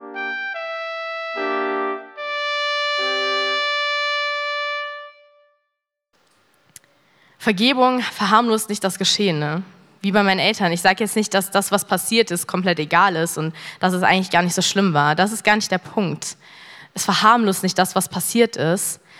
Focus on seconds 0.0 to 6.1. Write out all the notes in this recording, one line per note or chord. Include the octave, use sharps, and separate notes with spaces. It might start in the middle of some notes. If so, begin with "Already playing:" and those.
Already playing: A#3 D4 G4
G5
E5
A#3 D4 G4
D5
C4 G4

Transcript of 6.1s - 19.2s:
Vergebung verharmlost nicht das Geschehene. Wie bei meinen Eltern. Ich sage jetzt nicht, dass das, was passiert ist, komplett egal ist und dass es eigentlich gar nicht so schlimm war. Das ist gar nicht der Punkt. Es verharmlost nicht das, was passiert ist,